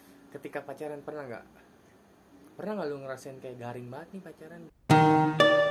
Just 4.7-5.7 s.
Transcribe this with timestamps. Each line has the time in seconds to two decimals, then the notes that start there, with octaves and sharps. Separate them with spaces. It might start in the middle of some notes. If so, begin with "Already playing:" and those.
4.91 D#3
5.40 D5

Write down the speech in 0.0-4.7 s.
Ketika pacaran pernah nggak? Pernah nggak lu ngerasain kayak garing banget nih pacaran?